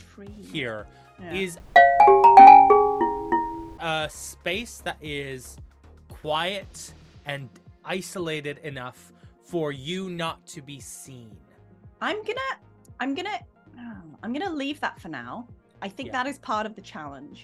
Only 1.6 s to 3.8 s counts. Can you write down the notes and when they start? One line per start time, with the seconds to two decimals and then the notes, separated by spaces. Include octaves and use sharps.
1.76 C#5 F5
2.00 G#5
2.07 G4
2.24 A#5
2.37 C#4 G5
2.47 G#5
2.70 G#4
3.01 E4
3.32 E4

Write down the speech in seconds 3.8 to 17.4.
a space that is quiet and isolated enough for you not to be seen. I'm gonna, I'm gonna, oh, I'm gonna leave that for now. I think Yeah. that is part of the challenge.